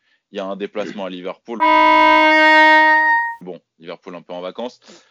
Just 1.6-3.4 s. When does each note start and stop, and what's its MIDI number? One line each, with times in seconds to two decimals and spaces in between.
1.61 3.12 63
1.61 2.24 83
2.29 3.32 82